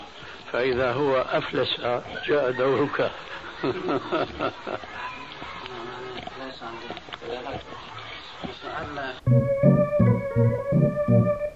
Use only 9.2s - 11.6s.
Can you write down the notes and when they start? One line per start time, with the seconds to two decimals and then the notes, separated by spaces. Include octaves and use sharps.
9.26 B2 A#3 C#5
9.63 C#3 F#3 A#3 D5
9.99 A#2 F#3 A#3 C#5
10.06 B4
10.14 C#5
10.31 A#4
10.36 A#2 A#3
10.44 B4
10.59 C#5
10.72 C#3 E3 G3 A#3 D5
11.08 A#2 F#3 A#3
11.39 D5